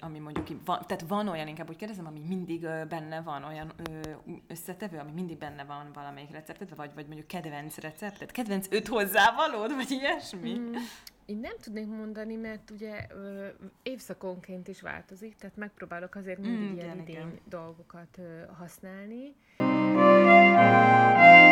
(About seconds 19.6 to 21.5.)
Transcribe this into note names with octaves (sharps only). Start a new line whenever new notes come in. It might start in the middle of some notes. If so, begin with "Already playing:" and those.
Already playing: C3 G3 C4 D#4
G3 C4 F4 D5
F5
A#2 G#3 C4 G5
F3 C4 D#4 F5